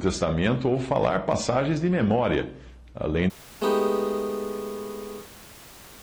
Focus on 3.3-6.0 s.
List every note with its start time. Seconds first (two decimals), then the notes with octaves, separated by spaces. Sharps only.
3.62 G#3 A3 B3 D#4 G4